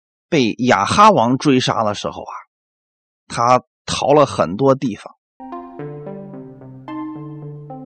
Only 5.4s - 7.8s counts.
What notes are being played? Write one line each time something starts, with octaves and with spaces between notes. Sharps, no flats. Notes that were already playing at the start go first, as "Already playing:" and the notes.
Already playing: C4 G5 A#5
F4
D3
G3
C3
C3
D#4 A5 C6
D3
D3
C4